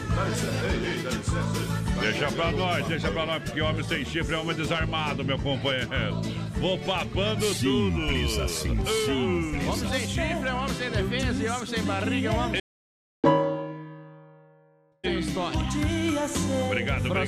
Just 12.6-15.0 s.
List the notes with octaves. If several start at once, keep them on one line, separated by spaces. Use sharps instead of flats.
D#3 C#5 B5